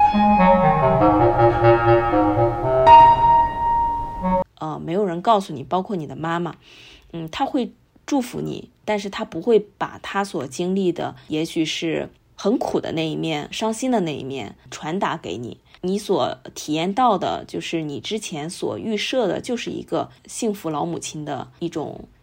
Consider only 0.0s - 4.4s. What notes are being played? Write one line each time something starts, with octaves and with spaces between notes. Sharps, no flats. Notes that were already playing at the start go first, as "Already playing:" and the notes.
Already playing: G#5
G#3
F#3
D#3
C3
G#2
A#2
A#2
A#2
A#2
G#2
A#2
C3
A#5
F#3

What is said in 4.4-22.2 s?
呃，没有人告诉你，包括你的妈妈，嗯，他会祝福你，但是他不会把他所经历的，也许是很苦的那一面、伤心的那一面传达给你。你所体验到的，就是你之前所预设的，就是一个幸福老母亲的一种